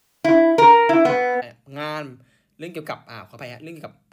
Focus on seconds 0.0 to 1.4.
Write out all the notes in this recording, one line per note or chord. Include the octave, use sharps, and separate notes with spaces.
E4
A#4
E4
B3